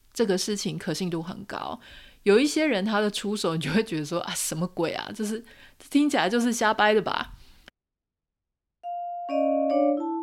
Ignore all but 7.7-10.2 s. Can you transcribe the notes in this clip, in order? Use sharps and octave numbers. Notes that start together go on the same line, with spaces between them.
F5
C#4 D5 D#5 F5
D4 C#5 D5 F5
E4 A5